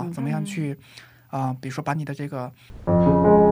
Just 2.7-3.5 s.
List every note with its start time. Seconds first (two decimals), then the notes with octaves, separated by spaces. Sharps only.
2.87 F2
3.06 C#3
3.24 G#3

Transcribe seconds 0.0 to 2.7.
嗯怎么样去啊、比如说把你的这个